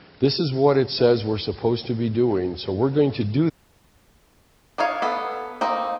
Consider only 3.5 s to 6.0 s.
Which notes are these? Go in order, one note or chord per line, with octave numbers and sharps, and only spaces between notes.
D4 D#4 C#5 F5
B3 A4
A#3 C4 D#4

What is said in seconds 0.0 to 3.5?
this is what it says we're supposed to be doing, so we're going to do